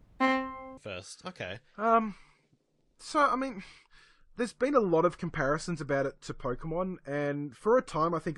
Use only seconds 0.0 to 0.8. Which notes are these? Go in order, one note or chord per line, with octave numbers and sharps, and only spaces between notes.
C4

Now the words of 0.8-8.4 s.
first. Okay. Um, so I mean, there's been a lot of comparisons about it to Pokemon, and for a time, I think